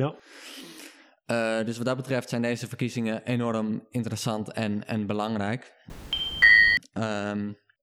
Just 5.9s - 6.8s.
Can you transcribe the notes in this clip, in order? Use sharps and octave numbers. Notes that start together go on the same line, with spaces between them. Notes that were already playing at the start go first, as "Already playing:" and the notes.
G7
A#6 B6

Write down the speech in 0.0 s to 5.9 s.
Ja. Uh, dus wat dat betreft zijn deze verkiezingen enorm interessant en, en belangrijk.